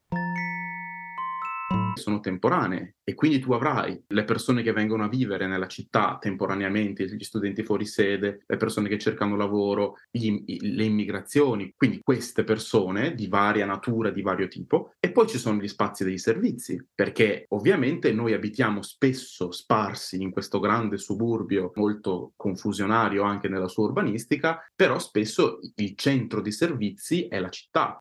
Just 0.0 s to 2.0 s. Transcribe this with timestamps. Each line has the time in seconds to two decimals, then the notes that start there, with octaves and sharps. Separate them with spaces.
0.12 F3 A#5 A6
0.36 B6 C#7
1.18 C6
1.42 E6 E7
1.71 A2 F#3 B5